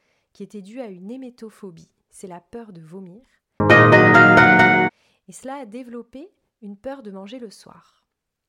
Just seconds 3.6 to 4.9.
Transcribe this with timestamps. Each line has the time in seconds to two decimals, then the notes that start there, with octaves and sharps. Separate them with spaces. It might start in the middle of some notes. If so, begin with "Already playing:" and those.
Already playing: G#2 D#3
3.70 A#2 D#5
3.92 F#3 D#5
4.14 F#3 F5
4.37 F#3 F#5
4.59 F#3 F#5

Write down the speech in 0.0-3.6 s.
qui était dû à une hémétophobie, c'est la peur de vomir,